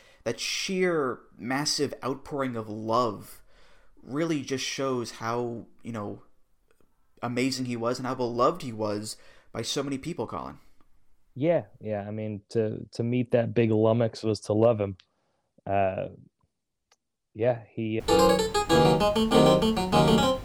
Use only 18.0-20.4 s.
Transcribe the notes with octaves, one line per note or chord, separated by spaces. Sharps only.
F#2 E3 A4
C5
C#5
A4
G#4
D#2 C#3 E3 E4
F#3
G#3
A3
C2 C3 D#3 F#3 A3
C4
A3
F#3
D#2 C#3 F#3 G#3
A3
C#4
C4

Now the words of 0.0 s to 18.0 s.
that sheer massive outpouring of love really just shows how you know amazing he was and how beloved he was by so many people, Colin. Yeah, yeah. I mean, to to meet that big lummox was to love him. Uh, yeah, he.